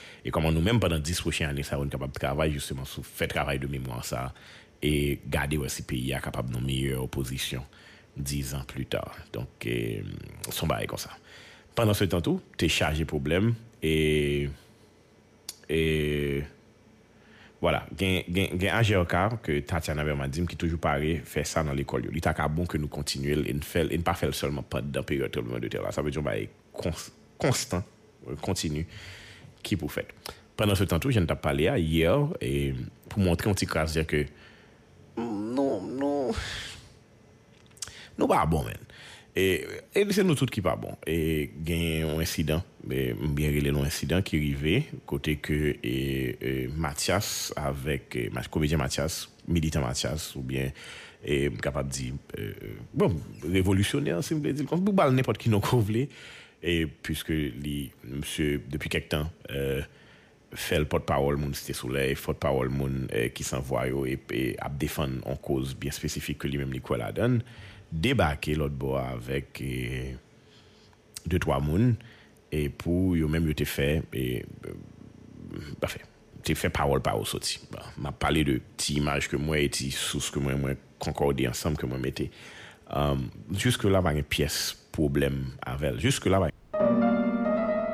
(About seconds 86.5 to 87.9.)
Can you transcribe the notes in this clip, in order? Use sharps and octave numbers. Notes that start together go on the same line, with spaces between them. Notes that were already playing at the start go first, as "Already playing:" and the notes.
D#5
B2 G3 A#3 D5
F5
D#5
E5
D#5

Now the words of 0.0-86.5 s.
et comment nous-mêmes pendant 10 prochaines années ça on capable de travailler justement sur faire travail de mémoire ça et garder aussi pays à capable de meilleure position 10 ans plus tard donc eh, son bail comme ça pendant ce temps tout tu es chargé problème et et voilà, il y a un GRK que Tatiana Bermadim qui toujours pareil fait ça dans l'école. Il est bon que nous continuions et ne pas faire seulement pas dans période de terre. Ça veut dire que constant, euh, continu, qui pour fait. Pendant ce temps, tout, je ne t'ai parlé hier et pour montrer un petit cas, dire que non, non, non, pas bon, man. Et, et c'est nous tous qui pas bon. Et il y a un incident, bien il un incident qui est arrivé, côté que et, et Mathias, avec et, comédien Mathias, militant Mathias, ou bien et capable de dire, euh, euh bon, révolutionnaire, si vous voulez dire, comme vous n'importe qui nous voulez. Et puisque les, monsieur, depuis quelque temps, euh, fait le porte-parole mon Cité Soleil, porte-parole mon euh, qui s'envoie et, et à défendre en cause bien spécifique que lui-même Nicolas donne, débarquer l'autre bois avec et, deux, trois moun, et pour eux même été fait, et, euh, fait, tu fait parole par au sorti. Bah, m'a parlé de petites images que moi et sous ce que moi, moi concordé ensemble que moi mettais. Um, jusque là, il y a une pièce problème avec Jusque là, il y a